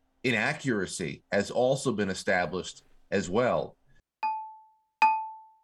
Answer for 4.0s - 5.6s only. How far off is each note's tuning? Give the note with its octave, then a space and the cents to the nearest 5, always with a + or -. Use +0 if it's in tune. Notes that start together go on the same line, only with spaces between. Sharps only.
A5 -10
A5 +0